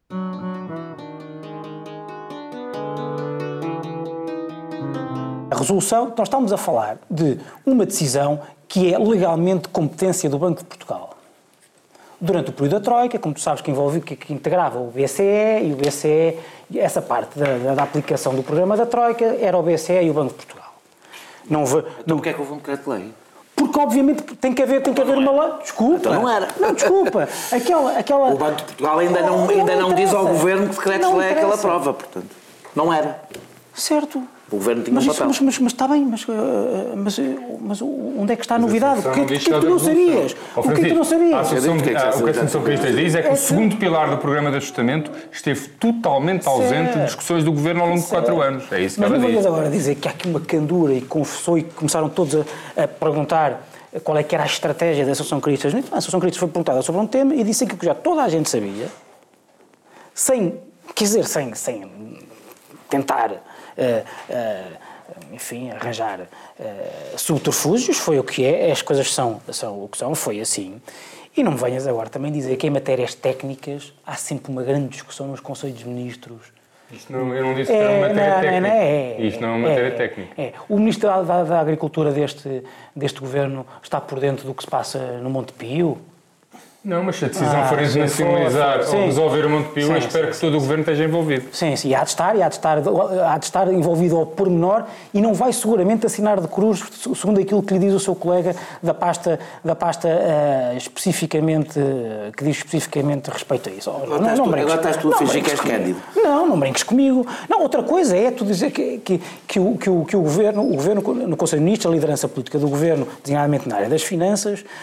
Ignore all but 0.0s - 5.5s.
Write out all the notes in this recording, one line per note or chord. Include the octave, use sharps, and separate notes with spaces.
F#3 D4
D4
F#3
F#4
E3
F#4
D#3 D4
D4
G#3
G#3
G#3
F#4
D4
B3
D3 G#3
B3
D4
F#4
E3
E3
E3
D#4
E3
D#4
C#3
C4
C3
A3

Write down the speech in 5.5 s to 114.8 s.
a resolução, nós estamos a falar de uma decisão que é legalmente competência do Banco de Portugal durante o período da Troika, como tu sabes que, envolve, que, que integrava o BCE e o BCE, essa parte da, da, da, aplicação do programa da Troika era o BCE e o Banco de Portugal. Não, então não, porque é que houve um decreto-lei? Porque, obviamente, tem que haver, tem que haver uma lei. Desculpa. Então não era. Não, desculpa. Aquela, aquela... O Banco de Portugal ainda não, ainda não, não diz ao Governo que decretos-lei é aquela prova, portanto. Não era. Certo. O governo tinha mas, um papel. Mas, mas, mas, está bem, mas, eh, mas, mas onde é que está a novidade? O que é que, que, tu não sabias? O que é que tu não sabias? o que a Associação Cristã diz é que o segundo pilar do programa de ajustamento esteve totalmente ausente de discussões do governo ao longo de quatro anos. É isso que mas ela diz. Mas não agora dizer que há aqui uma candura e confessou e começaram todos a, a perguntar qual é que era a estratégia da Associação Cristã. A Associação Cristã foi perguntada sobre um tema e disse aquilo que já toda a gente sabia, sem, quer dizer, sem, sem tentar... Uh, uh, enfim, arranjar uh, subterfúgios, foi o que é, as coisas são, são o que são, foi assim. E não me venhas agora também dizer que em matérias técnicas há sempre uma grande discussão nos Conselhos de Ministros. Isto não, eu não disse que era uma é, matéria não, técnica. Não, é, Isto não é uma matéria é, técnica. É. O Ministro da, da, Agricultura deste, deste governo está por dentro do que se passa no Monte Pio? Não, mas se a decisão ah, for internacionalizar ou resolver o Montepio, eu espero sim, que sim, todo o Governo esteja envolvido. Sim, sim, há de estar, e há de estar, há de estar envolvido ao pormenor e não vai seguramente assinar de cruz, segundo aquilo que lhe diz o seu colega da pasta, da pasta uh, especificamente, uh, que diz especificamente respeito a isso. Agora, não, não, agora estás tu a fingir que és cândido. Não, não brinques comigo. Não, outra coisa é tu dizer que, que, que, o, que, o, que o Governo, o Governo no Conselho de Ministros, a liderança política do Governo, designadamente na área das finanças,